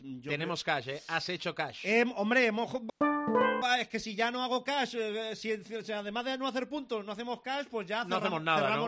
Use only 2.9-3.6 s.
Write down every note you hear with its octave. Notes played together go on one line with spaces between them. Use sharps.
D4 D5
A3
B4
C5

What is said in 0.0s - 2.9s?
Yo Tenemos cash, ¿eh? Has hecho cash. Eh, hombre, hemos-